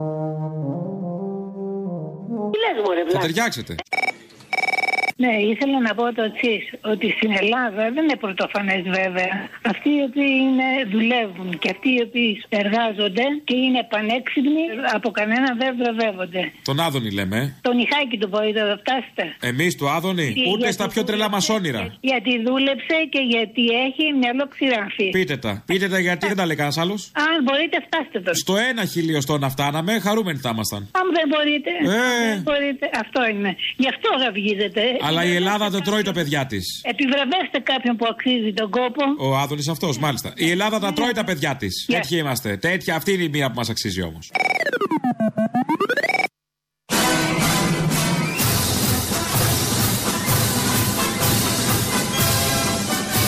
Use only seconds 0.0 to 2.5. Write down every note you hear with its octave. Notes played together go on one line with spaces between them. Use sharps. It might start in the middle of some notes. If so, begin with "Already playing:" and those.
Already playing: D#3
D#3
C#3
F3
G3
F3
G3
G3
F3
D#3
G3
A#3
G#3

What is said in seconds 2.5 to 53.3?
λες, Μωρέ, Θα βλάκα. ταιριάξετε. Ναι, ήθελα να πω το εξής, ότι στην Ελλάδα δεν είναι πρωτοφανές βέβαια. Αυτοί οι οποίοι είναι, δουλεύουν και αυτοί οι οποίοι εργάζονται και είναι πανέξυπνοι, από κανένα δεν βραβεύονται. Τον Άδωνη λέμε. ε. Το νυχάκι του μπορείτε να φτάσετε. Εμείς του Άδωνη, Τι, ούτε γιατί στα πιο τρελά μα όνειρα. Γιατί δούλεψε και γιατί έχει μυαλό ξηράφι. Πείτε τα. Πείτε τα γιατί δεν τα λέει κανένας άλλος. Αν μπορείτε, φτάστε το. Στο ένα χιλιοστό να φτάναμε, χαρούμενοι θα ήμασταν. Αν δεν μπορείτε, Ε. δεν μπορείτε. Αυτό είναι. Γι' αυτό γαυγίζετε. Αλλά η Ελλάδα δεν τρώει τα παιδιά της. Επιβραβεύστε κάποιον που αξίζει τον κόπο. Ο Άδωνης αυτός, μάλιστα. Η Ελλάδα τα τρώει τα παιδιά της. Ναι. Τέτοιοι είμαστε. Τέτοια, αυτή είναι η μία που μας αξίζει όμως.